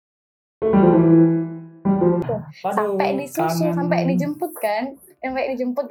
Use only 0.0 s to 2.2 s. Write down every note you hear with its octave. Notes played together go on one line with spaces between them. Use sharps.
A3
G3
F3
E3
G3
F3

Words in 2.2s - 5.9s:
tuh. Waduh, sampai disusul, sampai dijemput kan. Sampai dijemput